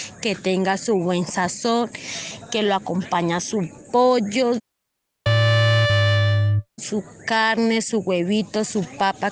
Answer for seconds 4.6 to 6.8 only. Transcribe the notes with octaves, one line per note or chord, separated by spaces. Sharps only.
A2 D5
G#2